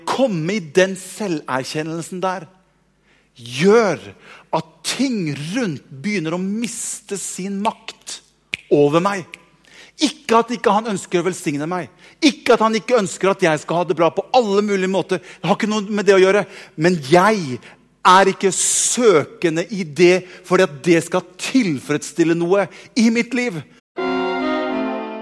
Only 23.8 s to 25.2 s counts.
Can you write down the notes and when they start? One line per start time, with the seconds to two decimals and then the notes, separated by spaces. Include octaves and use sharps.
23.98 F#3 C4 F#4 F5 A#5
24.40 D#4
24.71 A3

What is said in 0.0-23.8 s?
komme i den selverkjennelsen der gjør at ting rundt begynner å miste sin makt over meg. Ikke at ikke han ønsker å velsigne meg, ikke at han ikke ønsker at jeg skal ha det bra på alle mulige måter. Det har ikke noe med det å gjøre. Men jeg er ikke søkende i det fordi at det skal tilfredsstille noe i mitt liv.